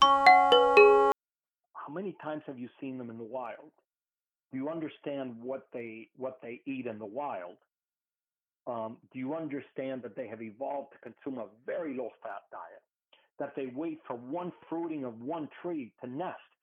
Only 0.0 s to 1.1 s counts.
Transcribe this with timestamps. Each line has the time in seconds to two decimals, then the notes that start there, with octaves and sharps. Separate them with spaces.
0.02 C#4 C#6
0.27 F#5
0.52 B4
0.77 G#4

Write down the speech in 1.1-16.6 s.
how many times have you seen them in the wild? Do you understand what they what they eat in the wild? Um, do you understand that they have evolved to consume a very low fat diet? That they wait for one fruiting of one tree to nest